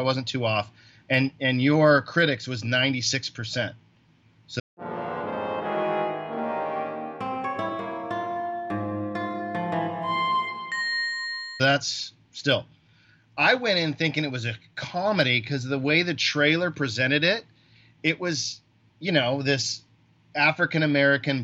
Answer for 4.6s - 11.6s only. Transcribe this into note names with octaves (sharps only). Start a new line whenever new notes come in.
E2 G2 A#2 D3 F3
A1 F2 G#2 C#4 G#4 C5
D#3 E3 G#3 A3 F#4 G#4
A1 D#3 A#3 C#4 D4 G4
C4
C#5
E4
A#3
F4
G#2
F4
F3
E3
C6
A#6